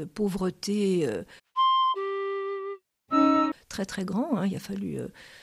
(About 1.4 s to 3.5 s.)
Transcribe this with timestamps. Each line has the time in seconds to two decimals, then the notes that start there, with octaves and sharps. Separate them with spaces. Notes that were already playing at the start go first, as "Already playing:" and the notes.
1.56 C6
1.95 G4
3.11 C#4 D#4 E6